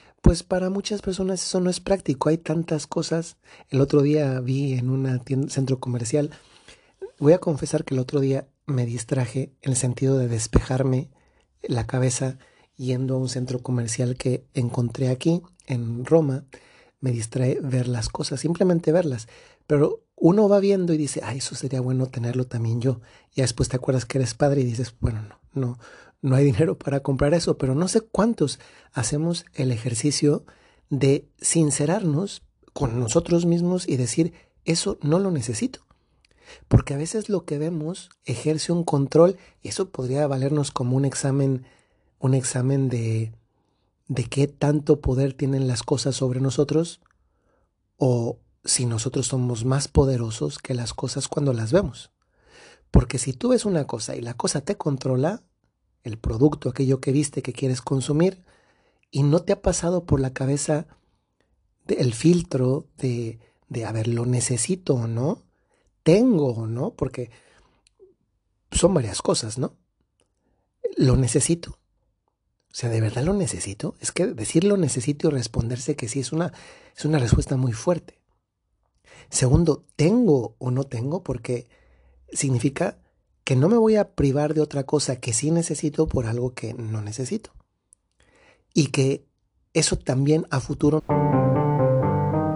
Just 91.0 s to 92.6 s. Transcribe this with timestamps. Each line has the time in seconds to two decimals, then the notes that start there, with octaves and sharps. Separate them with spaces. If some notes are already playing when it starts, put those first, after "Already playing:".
91.09 F#2 D3 D4
91.32 C3 C4
91.56 D3 D4
91.79 C3 C4
92.02 G2 D3 D4
92.33 D#3 D#4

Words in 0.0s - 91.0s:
pues para muchas personas eso no es práctico, hay tantas cosas. El otro día vi en un centro comercial, voy a confesar que el otro día me distraje en el sentido de despejarme la cabeza yendo a un centro comercial que encontré aquí en Roma me distrae ver las cosas, simplemente verlas. Pero uno va viendo y dice, ay, eso sería bueno tenerlo también yo. Y después te acuerdas que eres padre y dices, bueno, no, no, no hay dinero para comprar eso. Pero no sé cuántos hacemos el ejercicio de sincerarnos con nosotros mismos y decir, eso no lo necesito. Porque a veces lo que vemos ejerce un control y eso podría valernos como un examen, un examen de, de qué tanto poder tienen las cosas sobre nosotros o si nosotros somos más poderosos que las cosas cuando las vemos. Porque si tú ves una cosa y la cosa te controla, el producto, aquello que viste que quieres consumir, y no te ha pasado por la cabeza el filtro de, de, a ver, lo necesito o no, tengo o no, porque son varias cosas, ¿no? Lo necesito. O sea, ¿de verdad lo necesito? Es que decir lo necesito y responderse que sí es una, es una respuesta muy fuerte. Segundo, ¿tengo o no tengo? Porque significa que no me voy a privar de otra cosa que sí necesito por algo que no necesito. Y que eso también a futuro